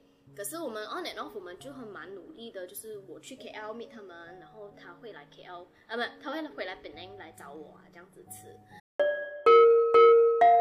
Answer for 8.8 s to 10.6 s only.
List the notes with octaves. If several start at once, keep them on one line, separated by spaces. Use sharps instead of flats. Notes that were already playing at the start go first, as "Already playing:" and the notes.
D5
A#4
A#4
F5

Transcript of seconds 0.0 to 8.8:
可是我们 on and off 我们就很蛮努力的，就是我去 KL meet 他们，然后他会来 KL 啊，不，他会回来 Penang 来找我啊，这样子吃。